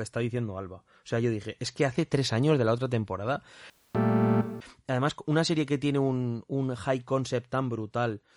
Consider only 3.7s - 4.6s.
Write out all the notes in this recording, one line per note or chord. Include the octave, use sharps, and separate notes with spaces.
A#2 G3 A3